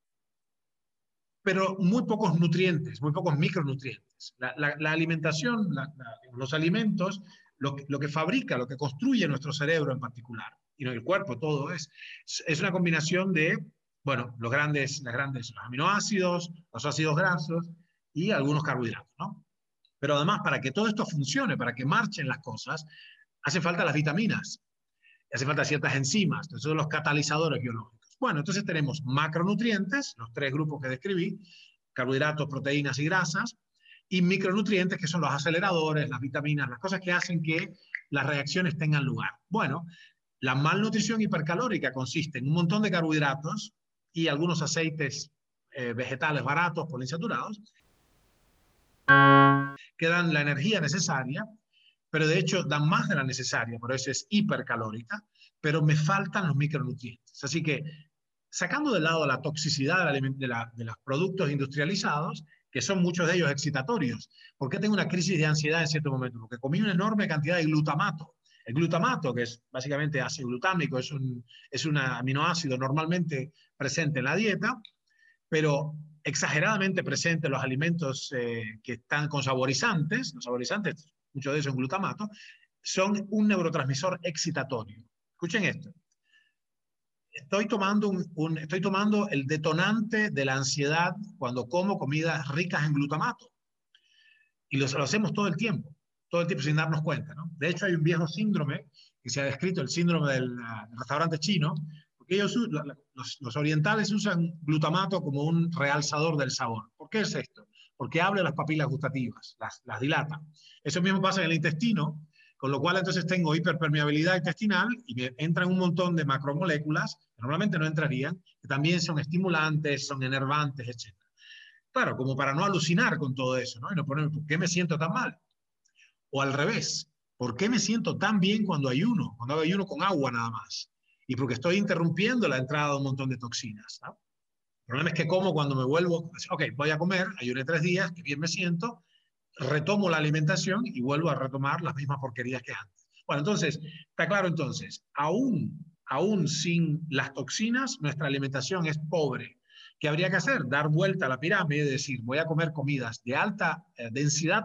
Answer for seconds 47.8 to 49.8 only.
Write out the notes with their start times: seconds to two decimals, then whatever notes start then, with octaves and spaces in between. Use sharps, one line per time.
49.09 C#3 C#4 G6